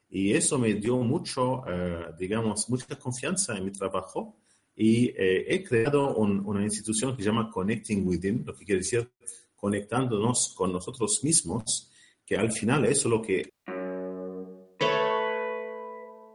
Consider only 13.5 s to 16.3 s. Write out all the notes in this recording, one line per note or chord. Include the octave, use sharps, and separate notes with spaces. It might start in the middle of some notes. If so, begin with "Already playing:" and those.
F#2
A3 A4 B4 C#5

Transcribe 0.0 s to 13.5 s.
y eso me dio mucho, digamos, mucha confianza en mi trabajo y he creado una institución que se llama Connecting Within, lo que quiere decir conectándonos con nosotros mismos, que al final eso es lo que,